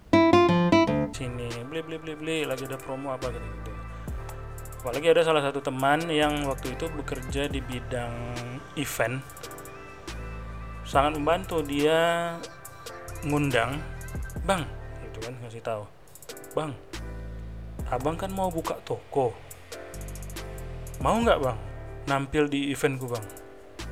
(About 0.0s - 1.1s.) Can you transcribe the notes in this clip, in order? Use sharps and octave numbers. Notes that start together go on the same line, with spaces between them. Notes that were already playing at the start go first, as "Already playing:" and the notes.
E4
F4
F3
E4
D2